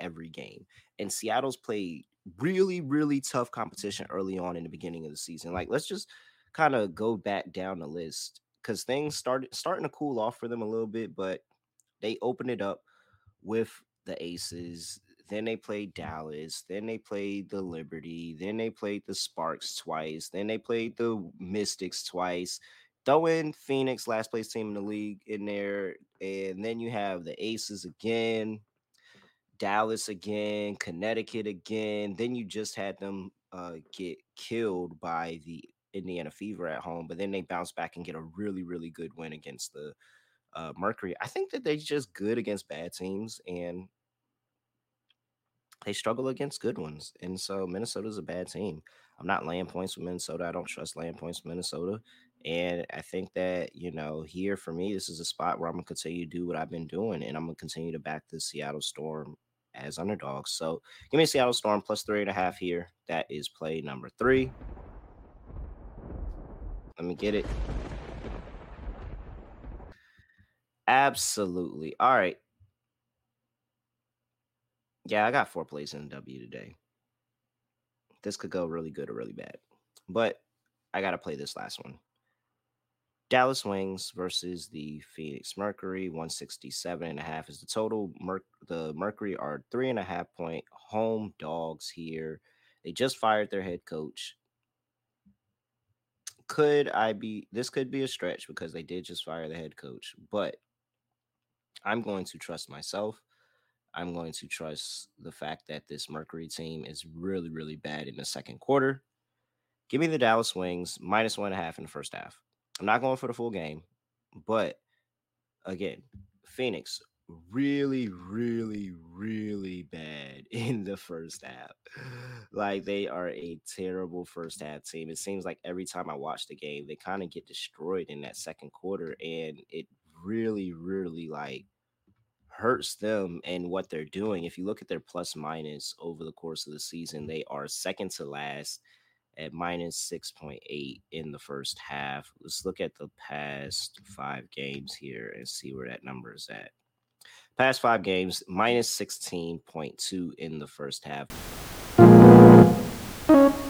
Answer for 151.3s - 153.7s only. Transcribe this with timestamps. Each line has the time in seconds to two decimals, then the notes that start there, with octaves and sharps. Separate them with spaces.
151.98 A#2 F3 G#3 F4
152.22 B3
153.29 D#4
153.34 C#4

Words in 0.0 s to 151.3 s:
every game. And Seattle's played really, really tough competition early on in the beginning of the season. Like, let's just kind of go back down the list because things started starting to cool off for them a little bit, but they opened it up with the Aces. Then they played Dallas. Then they played the Liberty. Then they played the Sparks twice. Then they played the Mystics twice. Throw in Phoenix, last place team in the league, in there. And then you have the Aces again, Dallas again, Connecticut again. Then you just had them uh, get killed by the Indiana Fever at home, but then they bounce back and get a really, really good win against the uh, Mercury. I think that they're just good against bad teams and they struggle against good ones. And so Minnesota's a bad team. I'm not laying points with Minnesota. I don't trust laying points with Minnesota. And I think that, you know, here for me, this is a spot where I'm going to continue to do what I've been doing. And I'm going to continue to back the Seattle Storm as underdogs. So give me Seattle Storm plus three and a half here. That is play number three. Let me get it. Absolutely. All right. Yeah, I got four plays in W today. This could go really good or really bad. But I got to play this last one. Dallas Wings versus the Phoenix Mercury. 167 and a half is the total. Mer- the Mercury are three and a half point home dogs here. They just fired their head coach. Could I be this could be a stretch because they did just fire the head coach, but I'm going to trust myself. I'm going to trust the fact that this Mercury team is really, really bad in the second quarter. Give me the Dallas Wings minus one and a half in the first half. I'm not going for the full game, but again, Phoenix really, really, really bad in the first half. Like they are a terrible first half team. It seems like every time I watch the game, they kind of get destroyed in that second quarter, and it really, really like hurts them and what they're doing. If you look at their plus minus over the course of the season, they are second to last at minus 6.8 in the first half. Let's look at the past five games here and see where that number is at. Past five games, minus 16.2 in the first half.